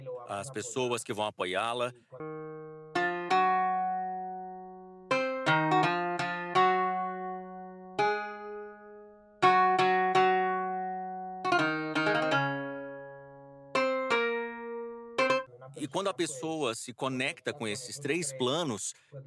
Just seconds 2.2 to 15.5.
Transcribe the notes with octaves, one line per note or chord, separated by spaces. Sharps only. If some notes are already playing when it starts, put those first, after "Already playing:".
Already playing: D#3
F3 F4
F#3 F#4
C4 C5
D#3 D#4
F#4
F3 F4
F3 F4
F#3 F#4
G#3 G#4
F#3 F#4
F#3 F#4
F#3 F#4
F#4
F4
D#3 D#4
D#3 D#4
G#3
A#3
C4
C#3 C#4
C4 C5
A#3 A#4
C4 C5
C5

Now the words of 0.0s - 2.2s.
as pessoas que vão apoiá-la.